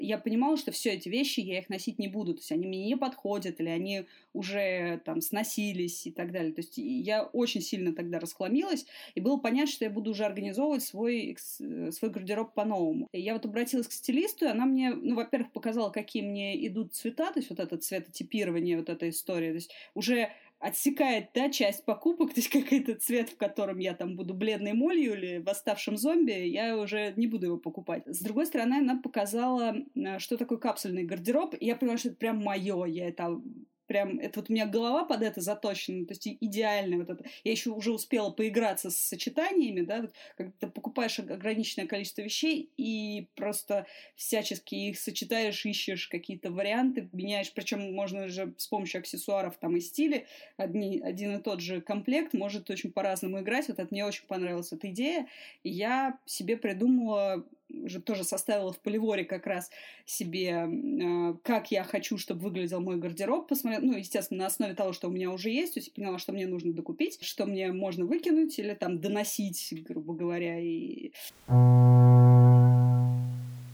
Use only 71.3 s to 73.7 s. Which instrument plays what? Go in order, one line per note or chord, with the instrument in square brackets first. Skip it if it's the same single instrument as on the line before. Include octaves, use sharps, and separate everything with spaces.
[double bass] B2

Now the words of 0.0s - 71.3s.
я понимала, что все эти вещи я их носить не буду, то есть они мне не подходят, или они уже там сносились и так далее. То есть я очень сильно тогда расхламилась, и было понятно, что я буду уже организовывать свой, свой гардероб по-новому. Я вот обратилась к стилисту, и она мне, ну, во-первых, показала, какие мне идут цвета, то есть вот это цветотипирование, вот эта история, то есть уже отсекает, да, часть покупок, то есть какой-то цвет, в котором я там буду бледной молью или восставшим зомби, я уже не буду его покупать. С другой стороны, она показала, э, что такое капсульный гардероб, и я поняла, что это прям мое, я это прям, это вот у меня голова под это заточена, то есть идеально вот это. Я еще уже успела поиграться с сочетаниями, да, вот, ты покупаешь ограниченное количество вещей и просто всячески их сочетаешь, ищешь какие-то варианты, меняешь, причем можно же с помощью аксессуаров там и стиля, одни, один и тот же комплект может очень по-разному играть, вот это мне очень понравилась эта идея, и я себе придумала уже тоже составила в поливоре как раз себе, э, как я хочу, чтобы выглядел мой гардероб, посмотрела, ну, естественно, на основе того, что у меня уже есть, то есть поняла, что мне нужно докупить, что мне можно выкинуть или там доносить, грубо говоря, и